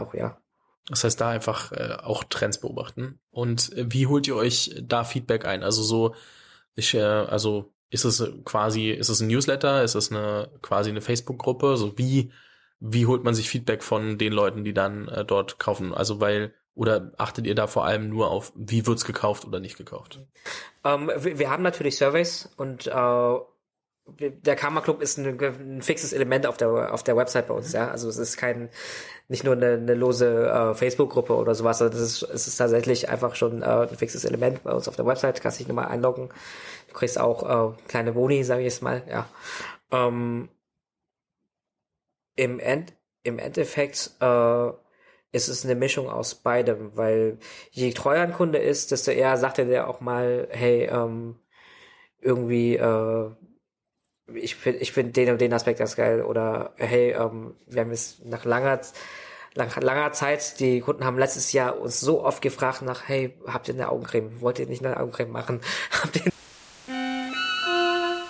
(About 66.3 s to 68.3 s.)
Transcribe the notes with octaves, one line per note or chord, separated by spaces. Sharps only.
C4 F#5
E6 F#6
F4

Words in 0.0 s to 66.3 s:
auch, ja. Das heißt, da einfach äh, auch Trends beobachten. Und äh, wie holt ihr euch da Feedback ein? Also so, ich, äh, also ist es quasi, ist es ein Newsletter, ist es eine quasi eine Facebook-Gruppe? So wie wie holt man sich Feedback von den Leuten, die dann äh, dort kaufen? Also weil oder achtet ihr da vor allem nur auf, wie wird's gekauft oder nicht gekauft? Ähm, wir, wir, haben natürlich Surveys und äh, der Karma Club ist ein, ein, fixes Element auf der auf der Website bei uns, ja. Also es ist kein nicht nur eine, eine lose äh, Facebook-Gruppe oder sowas, sondern es ist, es ist tatsächlich einfach schon äh, ein fixes Element bei uns auf der Website. Du kannst dich nochmal einloggen. Du kriegst auch äh, kleine Boni, sage ich jetzt mal, ja. Ähm, Im End im Endeffekt äh, ist es eine Mischung aus beidem, weil je treuer ein Kunde ist, desto eher sagt er dir auch mal, hey, ähm, irgendwie äh, ich finde ich finde den und den Aspekt ganz geil oder hey, ähm, wir haben jetzt nach langer nach langer Zeit, die Kunden haben letztes Jahr uns so oft gefragt nach, hey, habt ihr eine Augencreme? Wollt ihr nicht eine Augencreme machen? habt ihr